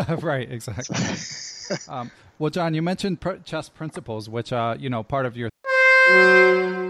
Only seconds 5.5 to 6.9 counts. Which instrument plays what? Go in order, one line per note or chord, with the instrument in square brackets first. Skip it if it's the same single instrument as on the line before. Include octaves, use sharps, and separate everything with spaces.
[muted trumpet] C5
[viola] F#3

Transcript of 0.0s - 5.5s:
right, exactly. um, well, John, you mentioned pr- chess principles, which uh, you know, part of your